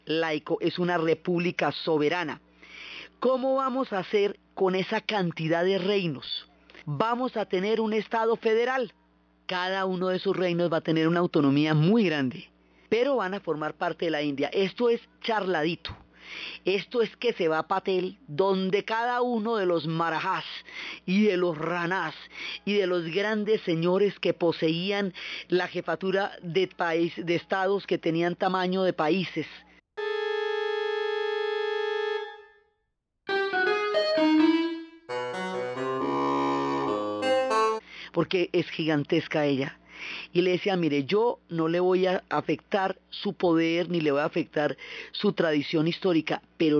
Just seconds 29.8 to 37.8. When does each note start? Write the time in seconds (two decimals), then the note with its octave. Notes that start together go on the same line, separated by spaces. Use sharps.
29.98 G#4 A4
33.29 G4
33.53 F#4
33.67 G#4
33.94 D#5
34.17 D#4
34.40 E4
35.09 B2
35.33 F#3
35.54 B2
35.76 C3
36.00 C#2
36.86 G#2
37.22 C4
37.50 A3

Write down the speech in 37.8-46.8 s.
porque es gigantesca ella, y le decía, mire, yo no le voy a afectar su poder ni le voy a afectar su tradición histórica, pero